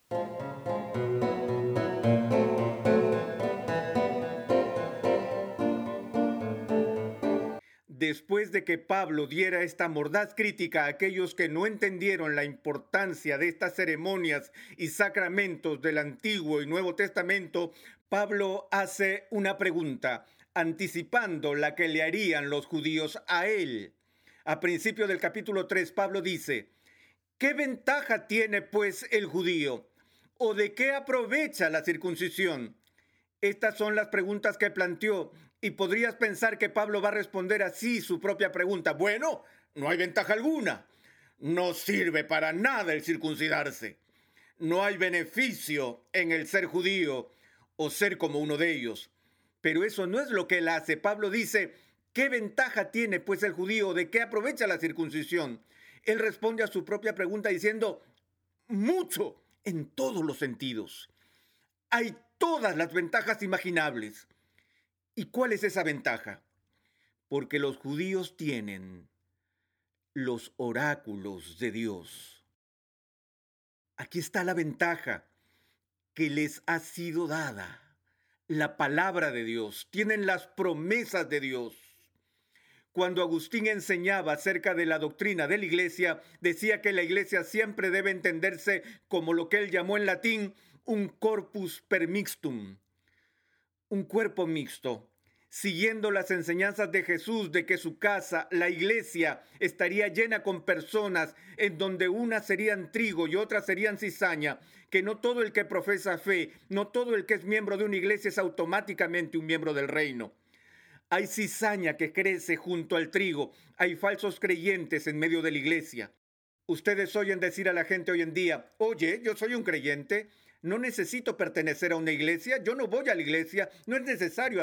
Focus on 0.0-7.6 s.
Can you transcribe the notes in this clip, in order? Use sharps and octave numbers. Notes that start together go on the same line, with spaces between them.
F3 G#3
C#3
F3 G#3
B2
F#3 B3 E4
B2
F#3 B3 E4
A#2
F#3 A3 C4
A#2
F#3 A3 C4
E3
G3 B3
E3
G3 B3
E3
G3 C4 F4 A#4
E3
G3 C4 F4 A#4
G3
A#3 D4 F4
G3
A#3 D4 F4
A2
E3 A3 D4 G4
A2
E3 A3 D4 G4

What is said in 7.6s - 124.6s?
después de que Pablo diera esta mordaz crítica a aquellos que no entendieron la importancia de estas ceremonias y sacramentos del Antiguo y Nuevo Testamento, Pablo hace una pregunta, anticipando la que le harían los judíos a él. A principio del capítulo 3, Pablo dice, ¿qué ventaja tiene pues el judío? ¿O de qué aprovecha la circuncisión? Estas son las preguntas que planteó y podrías pensar que Pablo va a responder así su propia pregunta. Bueno, no hay ventaja alguna. No sirve para nada el circuncidarse. No hay beneficio en el ser judío o ser como uno de ellos. Pero eso no es lo que él hace. Pablo dice, ¿qué ventaja tiene pues el judío? ¿De qué aprovecha la circuncisión? Él responde a su propia pregunta diciendo, mucho en todos los sentidos. Hay todas las ventajas imaginables. ¿Y cuál es esa ventaja? Porque los judíos tienen los oráculos de Dios. Aquí está la ventaja que les ha sido dada. La palabra de Dios. Tienen las promesas de Dios. Cuando Agustín enseñaba acerca de la doctrina de la iglesia, decía que la iglesia siempre debe entenderse como lo que él llamó en latín un corpus per mixtum, un cuerpo mixto, siguiendo las enseñanzas de Jesús de que su casa, la iglesia, estaría llena con personas en donde unas serían trigo y otras serían cizaña, que no todo el que profesa fe, no todo el que es miembro de una iglesia es automáticamente un miembro del reino. Hay cizaña que crece junto al trigo, hay falsos creyentes en medio de la iglesia. Ustedes oyen decir a la gente hoy en día, oye, yo soy un creyente, no necesito pertenecer a una iglesia, yo no voy a la iglesia, no es necesario